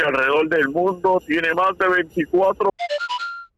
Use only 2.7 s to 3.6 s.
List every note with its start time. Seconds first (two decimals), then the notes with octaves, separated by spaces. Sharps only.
2.79 F5
2.89 D5
2.99 F6
3.09 B5
3.19 F6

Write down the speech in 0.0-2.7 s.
alrededor del mundo tiene más de 24